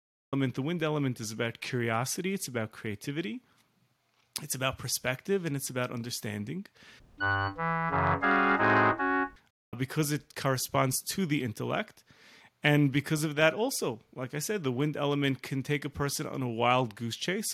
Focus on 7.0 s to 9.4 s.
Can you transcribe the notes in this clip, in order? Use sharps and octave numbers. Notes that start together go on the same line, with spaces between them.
G2 F#6
E3
F#2 C#3 E3
G3 C#4 F#4 G#4 F5
A2 G#3 C4 D#4 F#4 G#4
C#4 F#4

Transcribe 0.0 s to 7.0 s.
element, the wind element is about curiosity, it's about creativity, it's about perspective, and it's about understanding